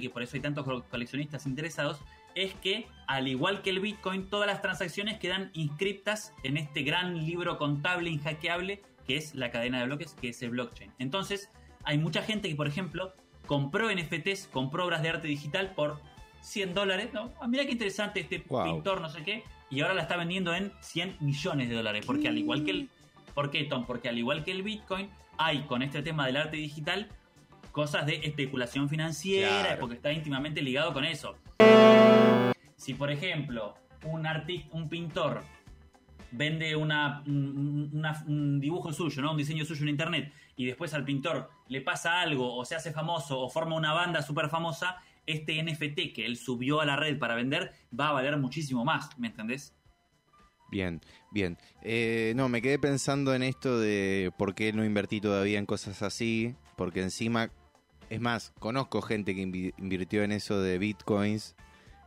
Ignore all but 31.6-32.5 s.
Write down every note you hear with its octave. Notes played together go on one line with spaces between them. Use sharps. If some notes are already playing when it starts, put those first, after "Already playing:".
Already playing: B2 G3 A3